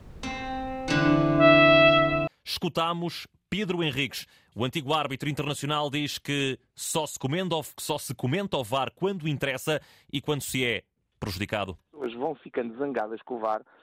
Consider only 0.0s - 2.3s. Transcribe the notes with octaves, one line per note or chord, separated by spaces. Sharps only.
C4
D3 E3
E5